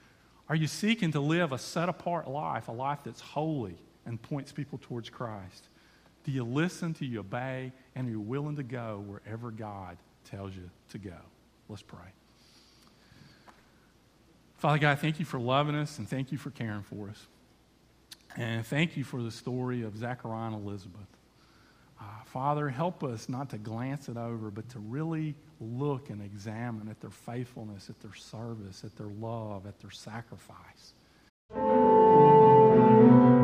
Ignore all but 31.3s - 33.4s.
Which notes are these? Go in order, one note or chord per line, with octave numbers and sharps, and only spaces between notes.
A3 C4
B3
G3
F3
D3
C3
B2 A3
C3 B3